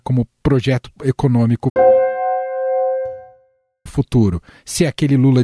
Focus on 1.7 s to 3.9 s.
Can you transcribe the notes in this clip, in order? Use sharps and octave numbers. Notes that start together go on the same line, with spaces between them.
C5 F#5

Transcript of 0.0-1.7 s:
como projeto econômico